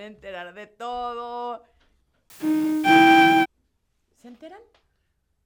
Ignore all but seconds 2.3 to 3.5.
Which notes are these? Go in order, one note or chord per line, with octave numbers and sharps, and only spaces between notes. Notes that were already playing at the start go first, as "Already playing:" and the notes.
D#4
E4 G5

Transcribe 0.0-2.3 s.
a enterar de todo.